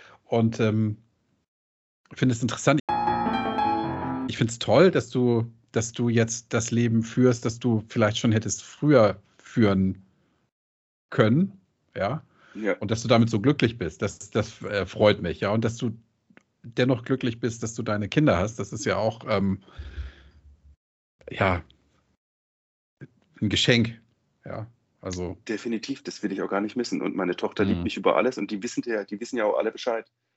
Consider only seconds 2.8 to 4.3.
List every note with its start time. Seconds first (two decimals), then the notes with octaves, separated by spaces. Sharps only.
2.89 A#1 G#5
3.07 A#1 G#5
3.26 A3
3.33 G5
3.45 A3
3.58 G#5
3.65 A2
3.83 F1
4.02 C3